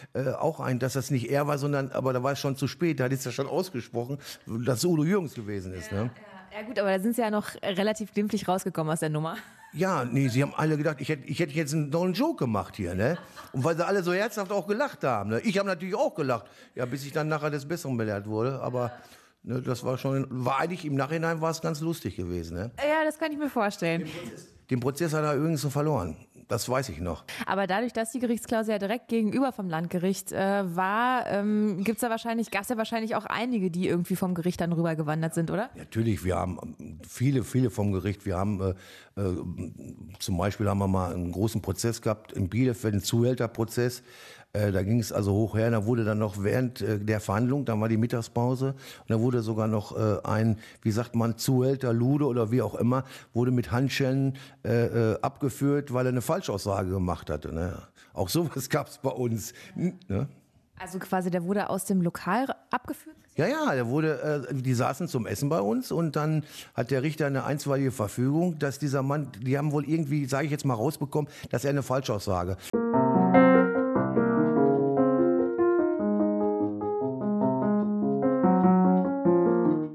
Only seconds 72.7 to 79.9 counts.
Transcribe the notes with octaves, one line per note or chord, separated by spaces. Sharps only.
A#3
C3
F#3
C4
A#4
C4
C2
A#3
D#3
C#3
C#3
C4
F4
A#4
F4
D#4
G#3
D#4
G#4
G#2
G#4
C3
G#3
C3
G#3
G#3
C#3
C4
F#3
F#3
C#4
C#4
F3
A#3
D#3